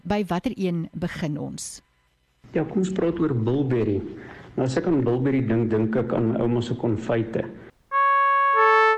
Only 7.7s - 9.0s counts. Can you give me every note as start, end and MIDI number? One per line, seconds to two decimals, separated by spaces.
7.93 8.93 73
8.56 8.95 69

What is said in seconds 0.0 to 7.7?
By watter een begin ons? Ja, kom ons praat oor Bilberry. Nou as ek aan Bilberry dink, dink ek aan ouma se konfyte.